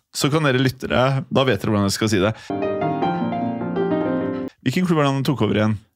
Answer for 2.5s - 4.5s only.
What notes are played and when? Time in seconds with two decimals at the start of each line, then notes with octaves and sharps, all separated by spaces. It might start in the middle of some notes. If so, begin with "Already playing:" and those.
Already playing: G2 D#3 F5 G5
2.62 G3 D#5
2.81 D#3 F5
3.02 F3 G5
3.21 A#2
3.32 F5
3.42 A#2
3.61 F3
3.76 G4
3.81 F3
3.91 D#4
4.01 F3 C4
4.21 G2 C4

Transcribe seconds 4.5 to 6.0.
Hvilken klubb er det han tok over igjen?